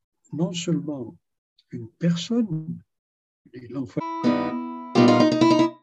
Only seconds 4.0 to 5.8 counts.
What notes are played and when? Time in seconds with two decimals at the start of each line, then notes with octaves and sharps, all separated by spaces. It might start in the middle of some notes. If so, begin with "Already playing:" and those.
Already playing: E4
4.23 G2 D#3 G3 B3 D#4
4.95 A#2 G3 B3 D#4 F4 G4
5.08 D#4 F4
5.20 D#4
5.32 D#4
5.41 E4
5.50 D#4
5.59 E4